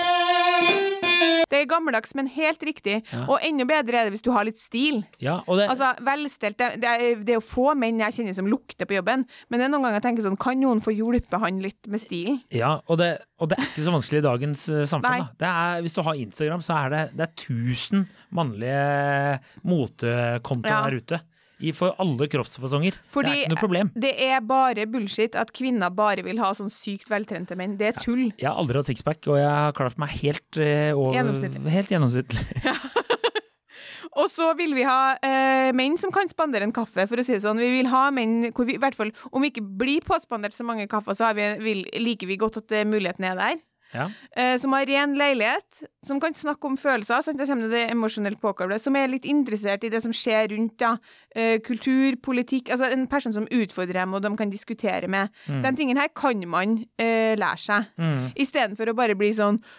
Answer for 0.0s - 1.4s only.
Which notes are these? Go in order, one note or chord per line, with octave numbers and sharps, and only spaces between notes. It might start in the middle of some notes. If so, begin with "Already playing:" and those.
Already playing: F4
F4
G4
F4
E4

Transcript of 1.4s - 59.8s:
Det er gammeldags, men helt riktig. Ja. Og enda bedre er det hvis du har litt stil. Ja, det, Altså, velstelt det, det, er, det er jo få menn jeg kjenner som lukter på jobben, men det er noen ganger jeg tenker sånn, kan noen få hjulpet han litt med stilen? ja, og, det, og det er ikke så vanskelig i dagens eh, samfunn. Da. Det er, hvis du har Instagram, så er det, det er 1000 mannlige motekontoer Ja. der ute. I, for alle kroppsfasonger. Fordi det er ikke noe problem. det er bare bullshit at kvinner bare vil ha sånn sykt veltrente menn. Det er tull. Jeg har aldri hatt sixpack, og jeg har klart meg helt eh, over Gjennomsnittlig. Helt gjennomsnittlig. Og så vil vi ha eh, menn som kan spandere en kaffe, for å si det sånn. Vi vil ha menn hvor vi, i hvert fall, om vi ikke blir påspandert så mange kaffer, så har vi, vil, liker vi godt at eh, muligheten er der. Ja. Eh, som har ren leilighet, som kan snakke om følelser. Sant? Da kommer det emosjonelt påkoblet. Som er litt interessert i det som skjer rundt da. Eh, kultur, politikk. Altså en person som utfordrer dem, og de kan diskutere med. De tingene her kan man eh, lære seg. Mm. Istedenfor å bare bli sånn